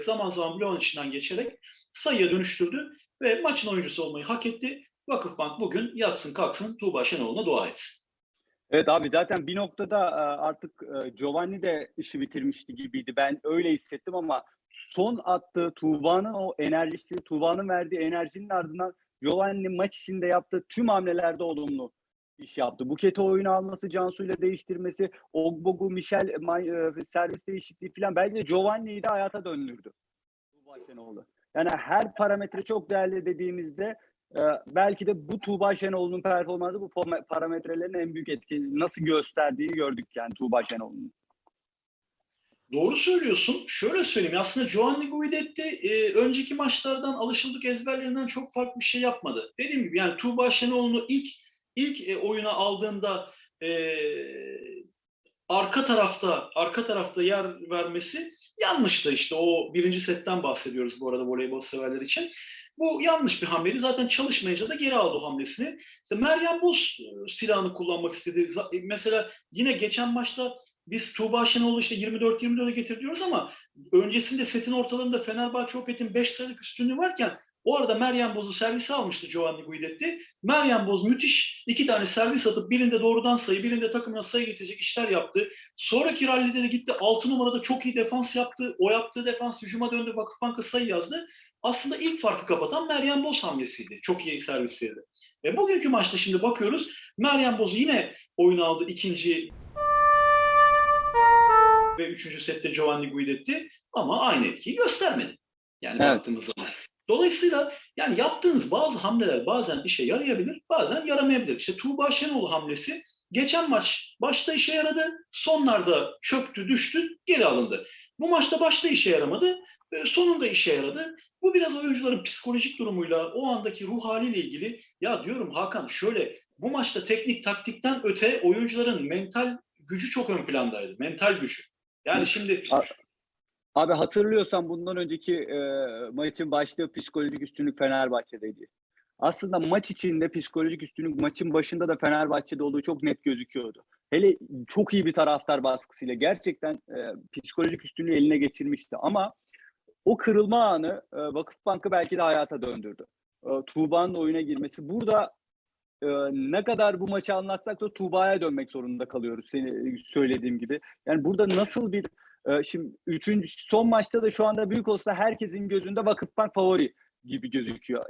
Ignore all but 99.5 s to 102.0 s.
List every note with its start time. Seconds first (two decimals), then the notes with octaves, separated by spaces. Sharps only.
99.78 D5
101.15 A#4
101.49 A4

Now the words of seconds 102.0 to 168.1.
ve üçüncü sette Giovanni Guidetti ama aynı etkiyi göstermedi. Yani evet. baktığımız zaman. Dolayısıyla yani yaptığınız bazı hamleler bazen işe yarayabilir, bazen yaramayabilir. İşte Tuğba Şenoğlu hamlesi geçen maç başta işe yaradı, sonlarda çöktü, düştü, geri alındı. Bu maçta başta işe yaramadı, e, sonunda işe yaradı. Bu biraz oyuncuların psikolojik durumuyla, o andaki ruh haliyle ilgili. Ya diyorum Hakan şöyle, bu maçta teknik taktikten öte oyuncuların mental gücü çok ön plandaydı. Mental gücü. Yani şimdi Abi hatırlıyorsan bundan önceki e, maçın başlığı psikolojik üstünlük Fenerbahçe'deydi. Aslında maç içinde psikolojik üstünlük maçın başında da Fenerbahçe'de olduğu çok net gözüküyordu. Hele çok iyi bir taraftar baskısıyla gerçekten e, psikolojik üstünlüğü eline geçirmişti. Ama o kırılma anı e, Vakıfbank'ı belki de hayata döndürdü. E, Tuğba'nın oyuna girmesi. Burada e, ne kadar bu maçı anlatsak da Tuğba'ya dönmek zorunda kalıyoruz seni söylediğim gibi. Yani burada nasıl bir e, şimdi üçüncü son maçta da şu anda büyük olsa herkesin gözünde Vakıfbank favori gibi gözüküyor.